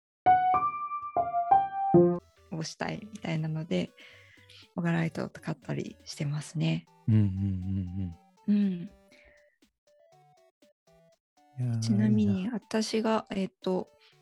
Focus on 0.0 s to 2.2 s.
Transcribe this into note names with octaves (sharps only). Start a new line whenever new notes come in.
F#5
D6
F5
G5
F3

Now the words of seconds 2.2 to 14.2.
をしたいみたいなのでオガライトを使ったりしてますね。うんうんうんうん、うん。いやーちなみに私が、えっと